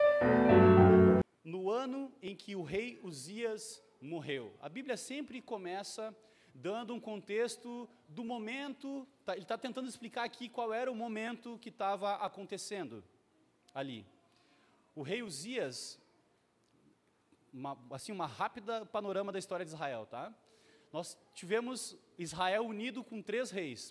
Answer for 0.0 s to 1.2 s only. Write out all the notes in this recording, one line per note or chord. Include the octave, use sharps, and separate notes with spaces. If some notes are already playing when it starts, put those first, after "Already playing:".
Already playing: D5
E2 B2 A3
D5
G2 F#3 A3 E5
F#2 F#3 A3 G5
E3